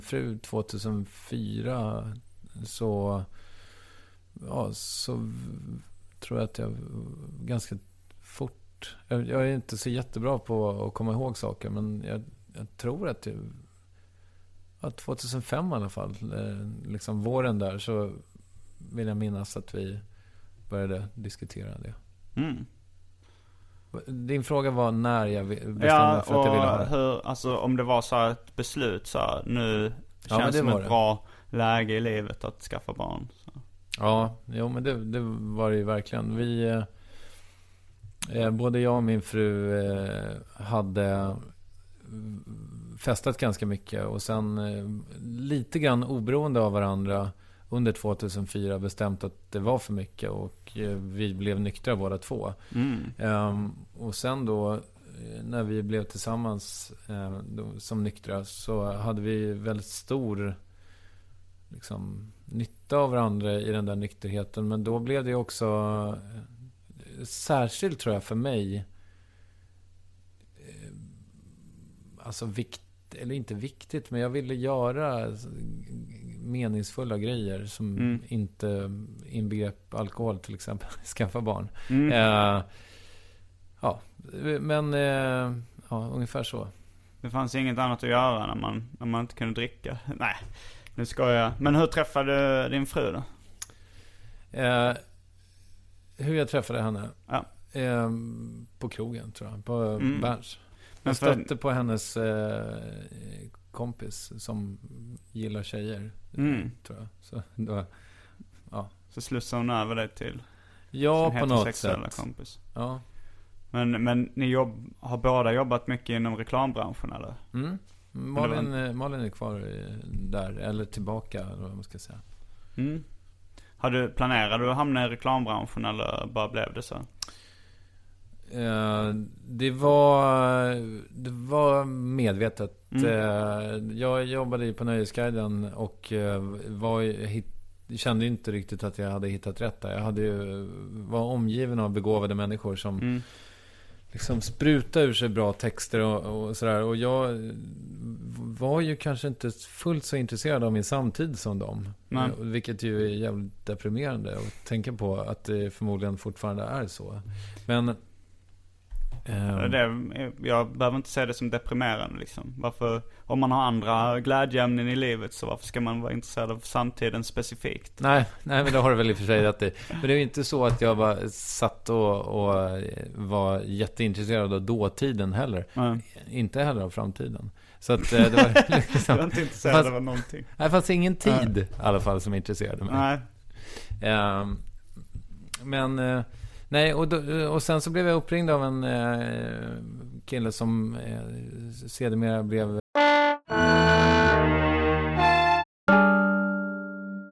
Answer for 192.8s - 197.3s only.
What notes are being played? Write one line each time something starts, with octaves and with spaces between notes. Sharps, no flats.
D4
E2 A3 E4 F#6
D#2 D#3
F4 A5
G3 D4 G#4 F6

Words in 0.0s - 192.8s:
fru 2004 så, ja, så tror jag att jag ganska fort... Jag, jag är inte så jättebra på att komma ihåg saker, men jag, jag tror att jag... Ja, 2005 i alla fall, eh, liksom våren där, så vill jag minnas att vi började diskutera det. Mm. Din fråga var när jag bestämde Ja, för att jag ville ha det. hur, alltså om det var så ett beslut så här, nu Ja, känns det som ett det. bra läge i livet att skaffa barn. Så. Ja, jo, men det, det var det ju verkligen. Vi, eh, eh, både jag och min fru eh, hade festat ganska mycket och sen eh, lite grann oberoende av varandra under 2004 bestämt att det var för mycket och eh, vi blev nyktra båda två. Mm. Ehm, och sen då eh, när vi blev tillsammans eh, som nyktra så hade vi väldigt stor liksom, nytta av varandra i den där nykterheten. Men då blev det också särskilt tror jag för mig alltså vikt, eller inte viktigt, men jag ville göra meningsfulla grejer som Mm. inte inbegrep alkohol till exempel. Skaffa barn. Mm. Eh, ja, men eh, ja, ungefär så. Det fanns inget annat att göra när man, när man inte kunde dricka. Nej, nu ska jag. Men hur träffade du din fru då? Eh, hur jag träffade henne? Ja. Eh, på krogen tror jag, på Mm. Berns. Jag stötte på hennes eh, kompis som gillar tjejer, Mm. tror jag. Så då, Så slussade hon över dig till ja, sin heterosexuella kompis. Ja. Men, men ni jobb, har båda jobbat mycket inom reklambranschen eller? Mm. Malin, eh, Malin är kvar eh, där, eller tillbaka, eller vad man ska säga. Mm. Har du, planerade du att hamna i reklambranschen eller bara blev det så? Eh, det var, det var medvetet. Mm. Eh, jag jobbade ju på Nöjesguiden och eh, var, hit, kände inte riktigt att jag hade hittat rätt där. Jag hade ju, var omgiven av begåvade människor som Mm. liksom sprutade ur sig bra texter och, och sådär. Och jag var ju kanske inte fullt så intresserad av min samtid som dem. Nej. Vilket ju är jävligt deprimerande att tänka på att det förmodligen fortfarande är så. Men... ehm, Det, är- jag behöver inte säga det som deprimerande liksom. Varför, om man har andra glädjeämnen i livet så varför ska man vara intresserad av samtiden specifikt? Nej, nej, men det har du väl i och för sig rätt i. Men det är ju inte så att jag bara satt och, och var jätteintresserad av dåtiden heller. Nej. Inte heller av framtiden. Så att eh, det var Jag är liksom... inte intresserad Fast- av någonting. Det fanns ingen tid i alla fall som intresserade mig. Nej. Ehm, men, eh, nej, och, då, och sen så blev jag uppringd av en eh, kille som eh, sedermera blev